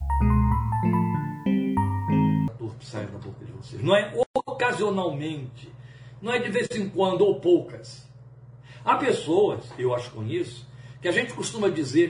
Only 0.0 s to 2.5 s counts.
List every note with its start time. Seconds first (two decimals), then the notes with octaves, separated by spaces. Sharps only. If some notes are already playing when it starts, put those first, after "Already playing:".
Already playing: C#2
0.10 A#5
0.21 B2 G#3
0.30 C6
0.51 A2 B5
0.72 A5
0.83 F3 A3
0.93 B5
1.14 D3
1.46 G3 C4
1.77 G2 A#5
2.08 D#3 G#3 C4